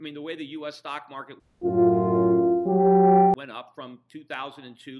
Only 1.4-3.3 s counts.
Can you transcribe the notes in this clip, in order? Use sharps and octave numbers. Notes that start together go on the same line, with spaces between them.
F#2 A2 F4
F#3 G4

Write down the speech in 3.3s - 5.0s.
went up from 2002,